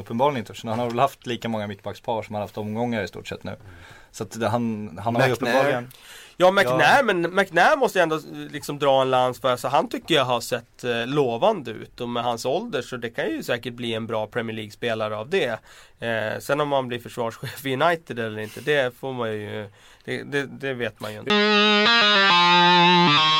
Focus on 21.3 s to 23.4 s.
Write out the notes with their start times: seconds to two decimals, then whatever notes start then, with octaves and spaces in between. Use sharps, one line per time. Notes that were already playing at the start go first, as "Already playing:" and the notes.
Already playing: G#3
21.86 A#3
22.01 G#3
22.15 G3
22.30 F3
23.07 D3
23.17 D#3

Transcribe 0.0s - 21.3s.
Uppenbarligen inte. Så han har väl haft lika många mittbackspar som han har haft omgångar i stort sett nu. Så att det, han, han har ju uppenbarligen Ja, McNair, men McNair måste jag ändå liksom dra en lans för. Så han tycker jag har sett eh, lovande ut och med hans ålder så det kan ju säkert bli en bra Premier League-spelare av det. Eh, sen om man blir försvarschef i United eller inte, det får man ju det, det, det vet man ju inte.